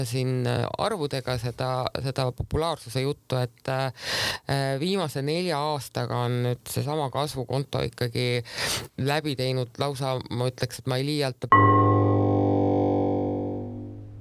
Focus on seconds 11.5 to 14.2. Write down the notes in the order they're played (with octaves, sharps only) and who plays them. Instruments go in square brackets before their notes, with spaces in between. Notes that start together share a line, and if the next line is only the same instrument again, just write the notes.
[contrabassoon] G1 [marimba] G#2